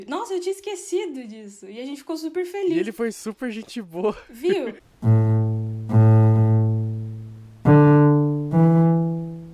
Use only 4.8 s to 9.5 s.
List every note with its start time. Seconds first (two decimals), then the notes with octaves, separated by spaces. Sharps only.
5.03 A2
5.90 A2
7.66 D3
8.53 E3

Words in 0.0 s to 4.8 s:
Nossa, eu tinha esquecido disso. E a gente ficou super feliz. E ele foi super gente boa. Viu?